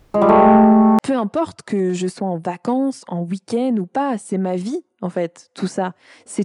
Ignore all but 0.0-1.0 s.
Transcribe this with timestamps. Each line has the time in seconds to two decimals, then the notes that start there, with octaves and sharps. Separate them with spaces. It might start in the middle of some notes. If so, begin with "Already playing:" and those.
0.14 G#3
0.21 G3
0.29 A3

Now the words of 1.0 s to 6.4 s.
peu importe que je sois en vacances, en week-end ou pas, c'est ma vie, en fait, tout ça. C'est